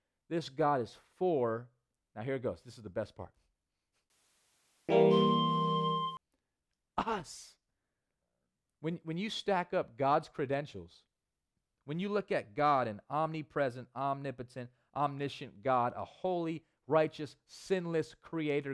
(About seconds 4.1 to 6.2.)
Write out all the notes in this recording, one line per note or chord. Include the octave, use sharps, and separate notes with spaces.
E3 G3 A#3
C6